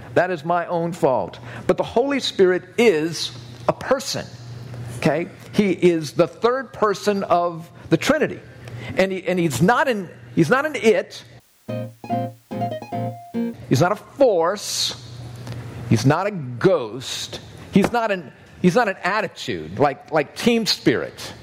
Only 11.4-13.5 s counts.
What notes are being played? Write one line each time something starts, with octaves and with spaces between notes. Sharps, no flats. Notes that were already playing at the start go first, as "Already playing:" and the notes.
A#2 G#3 C4 D#5
G#5
A#2 G#3 C4 F5
A#2 F3 G#3 C4 G#5
F5
D#5
G#5
A#2 F3 G#3 C4 F5
F3 A#3